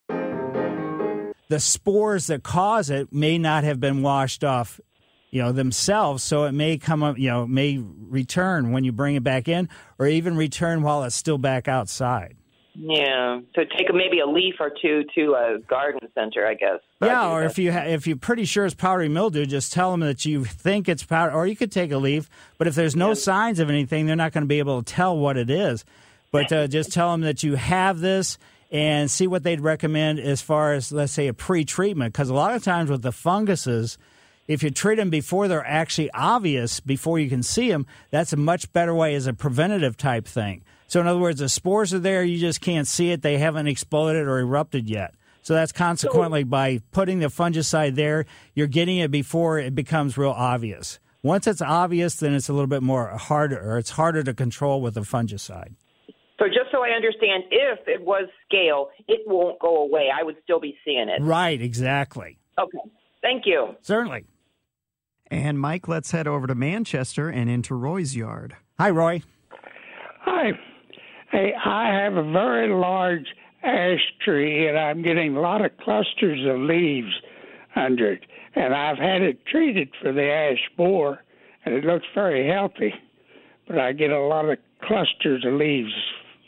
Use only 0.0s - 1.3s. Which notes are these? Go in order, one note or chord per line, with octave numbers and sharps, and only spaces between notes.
F3 G#3 C4 D#4
C3
F3 G#3 C4 D#4
D#3
G#3 D#4 G#4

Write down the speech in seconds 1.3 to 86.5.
the spores that cause it may not have been washed off, you know, themselves. So it may come up, you know, may return when you bring it back in, or even return while it's still back outside. Yeah, so take maybe a leaf or two to a garden center, I guess. Yeah, or if you ha- if you're pretty sure it's powdery mildew, just tell them that you think it's powder, or you could take a leaf. But if there's no signs of anything, they're not going to be able to tell what it is. But uh, just tell them that you have this and see what they'd recommend as far as let's say a pre-treatment, because a lot of times with the funguses. If you treat them before they're actually obvious, before you can see them, that's a much better way as a preventative type thing. So, in other words, the spores are there, you just can't see it, they haven't exploded or erupted yet. So that's consequently by putting the fungicide there, you're getting it before it becomes real obvious. Once it's obvious, then it's a little bit more harder, or it's harder to control with the fungicide. So just so I understand, if it was scale, it won't go away. I would still be seeing it. Right, exactly. Okay. Thank you. Certainly. And Mike, let's head over to Manchester and into Roy's yard. Hi, Roy. Hi. Hey, I have a very large ash tree, and I'm getting a lot of clusters of leaves under it. And I've had it treated for the ash borer, and it looks very healthy. But I get a lot of clusters of leaves